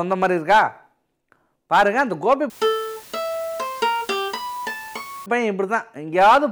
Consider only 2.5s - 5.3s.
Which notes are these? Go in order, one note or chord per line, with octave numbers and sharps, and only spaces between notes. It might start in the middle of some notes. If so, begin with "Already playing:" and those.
A4
E5
C5
A#4
G4
B5
A5
C#6